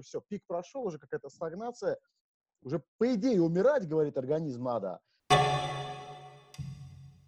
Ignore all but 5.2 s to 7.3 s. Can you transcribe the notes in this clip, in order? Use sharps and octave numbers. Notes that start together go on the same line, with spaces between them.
F#4 G#4 D5 E5